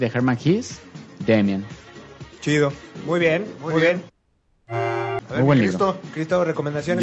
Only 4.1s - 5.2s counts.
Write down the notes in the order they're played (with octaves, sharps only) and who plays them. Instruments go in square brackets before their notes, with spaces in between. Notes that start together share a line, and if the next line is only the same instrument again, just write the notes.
[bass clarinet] A#2 [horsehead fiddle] G4 F5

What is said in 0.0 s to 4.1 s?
de Herman Hesse, Damien. Chido. Muy bien, muy, bien.